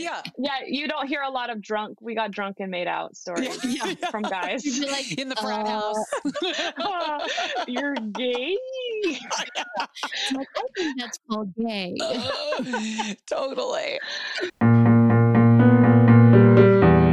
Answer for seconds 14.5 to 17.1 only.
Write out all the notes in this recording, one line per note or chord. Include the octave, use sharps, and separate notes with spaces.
A#2
A#2
A#2
A#2
B3
A#2
A#2
G3
G3
E2